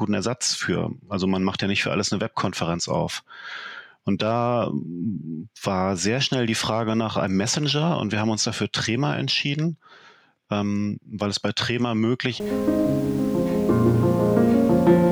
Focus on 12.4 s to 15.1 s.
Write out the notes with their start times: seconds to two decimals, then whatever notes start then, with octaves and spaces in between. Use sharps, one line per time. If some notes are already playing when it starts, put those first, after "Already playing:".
Already playing: G#3
12.50 C4
12.67 D#4
12.85 C#3
13.01 G#3
13.18 C4
13.35 F3
13.52 G#3
13.69 A#2
13.86 A#2
14.03 F3
14.19 G#3
14.36 A#3
14.53 C#4
14.69 F3
14.87 F3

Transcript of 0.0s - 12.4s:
guten Ersatz für. Also man macht ja nicht für alles eine Webkonferenz auf. Und da war sehr schnell die Frage nach einem Messenger und wir haben uns dafür Trema entschieden ähm, weil es bei Trema möglich